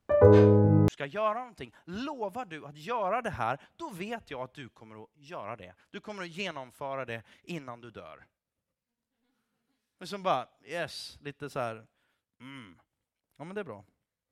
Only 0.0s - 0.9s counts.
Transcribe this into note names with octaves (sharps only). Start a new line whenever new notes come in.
D5
G#2 G#4 B4
D#3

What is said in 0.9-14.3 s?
ska göra någonting, lovar du att göra det här, då vet jag att du kommer att göra det. Du kommer att genomföra det innan du dör. Men som bara, yes, lite så här, mm. Ja men det är bra.